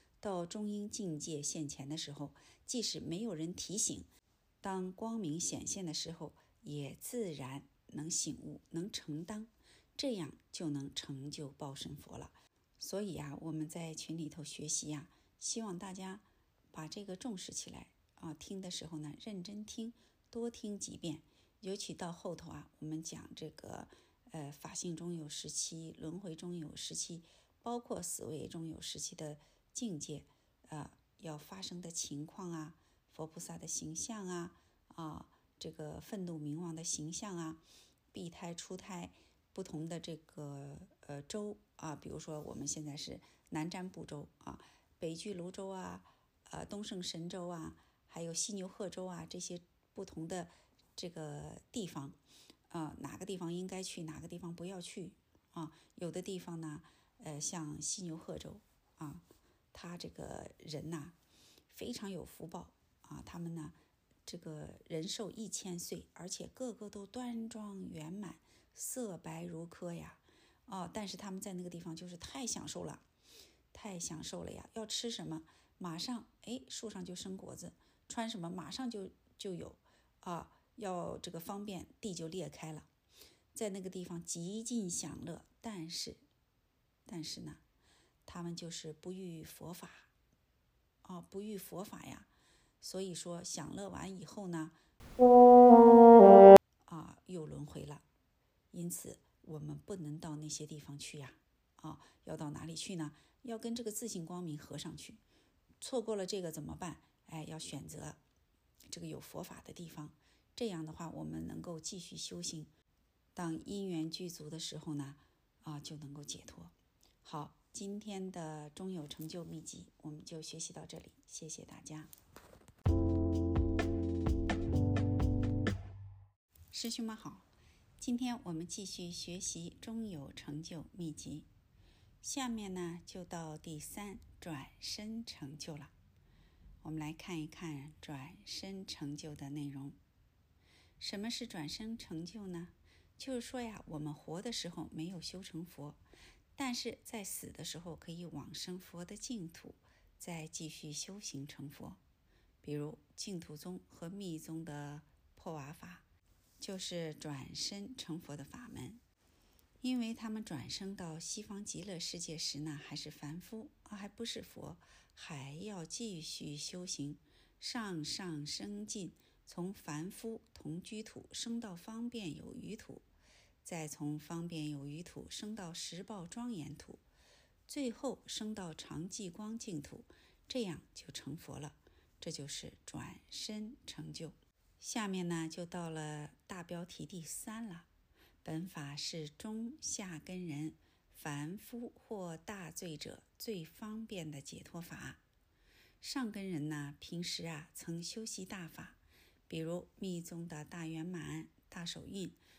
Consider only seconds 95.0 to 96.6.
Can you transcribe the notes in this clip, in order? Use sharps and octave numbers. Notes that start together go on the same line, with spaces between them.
B3
A#3
G3